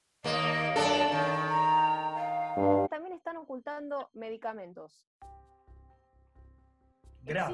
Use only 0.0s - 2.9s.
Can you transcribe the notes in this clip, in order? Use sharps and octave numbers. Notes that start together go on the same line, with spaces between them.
D#2 A#3 D#5
F#2 D4 A4 A5
D#3
A#5
F5
G2